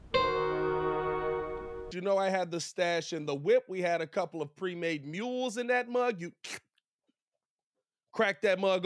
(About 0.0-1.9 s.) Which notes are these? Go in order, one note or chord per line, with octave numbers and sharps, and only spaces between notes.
D#3 F#4 C5